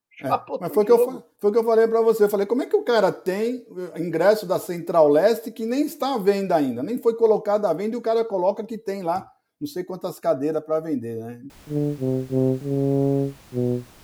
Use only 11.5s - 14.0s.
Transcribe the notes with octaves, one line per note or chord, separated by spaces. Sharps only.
D3
C3
C3
C#3
B2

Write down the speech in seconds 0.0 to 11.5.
É, mas foi o que, eu, foi que eu falei para você. Eu falei, como é que o cara tem ingresso da Central Leste que nem está à venda ainda, nem foi colocado à venda e o cara coloca que tem lá não sei quantas cadeiras para vender, né?